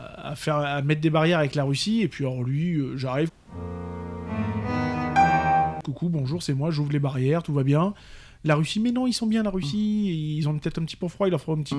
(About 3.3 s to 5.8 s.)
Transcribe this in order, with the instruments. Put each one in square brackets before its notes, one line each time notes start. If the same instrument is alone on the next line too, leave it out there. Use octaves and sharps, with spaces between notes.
[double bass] F2 A#3
[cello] G#2 A3
[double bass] E2 D#3 [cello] B3
[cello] D#2 E3 [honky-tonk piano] G5